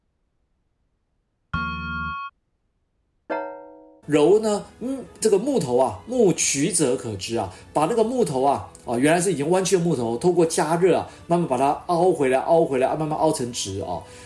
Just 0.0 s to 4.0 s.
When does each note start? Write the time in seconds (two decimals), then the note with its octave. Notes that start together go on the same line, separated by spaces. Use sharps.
1.54 D#2 F3 A#3 C#6 F6
3.30 D#4 B4 C#5 E5 F#5 A#5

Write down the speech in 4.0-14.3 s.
柔呢？嗯，这个木头啊，木曲折可知啊，把那个木头啊，啊，原来是已经弯曲的木头，透过加热啊，慢慢把它凹回来，凹回来，慢慢凹成直啊。